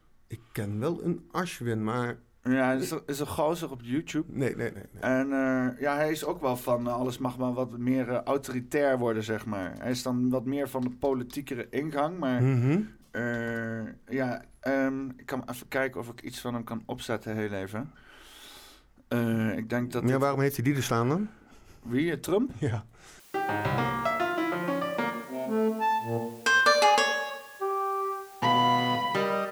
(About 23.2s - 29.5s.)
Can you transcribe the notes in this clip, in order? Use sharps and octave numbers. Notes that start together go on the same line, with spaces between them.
G4
G#2
C2
A#3
E5
F4
E4
F3
C#4
D5
A#3
C3
A3
A5
A#2
C5
D5
G#4
C#5
G4
B2 F5 B5
G3 A#4 D#5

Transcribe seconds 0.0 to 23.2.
Ik ken wel een Ashwin, maar Ja, is is een gozer op YouTube. nee, nee, nee. nee. En eh, ja, hij is ook wel van eh, alles mag maar wat meer autoritair worden, zeg maar. Hij is dan wat meer van de politiekere ingang, maar Mhm. ja, ehm, ik kan even kijken of ik iets van hem kan opzetten, heel even. Eh, ik denk dat... Ja, waarom heeft hij die er staan dan? Wie? eh, Trump? Ja.